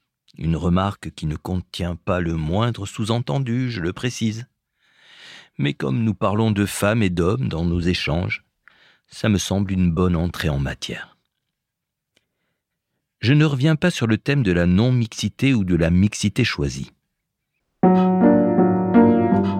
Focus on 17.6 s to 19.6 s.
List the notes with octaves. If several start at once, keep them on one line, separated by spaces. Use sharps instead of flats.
F#3
A#3 D4
F#3
A#3 D4
G2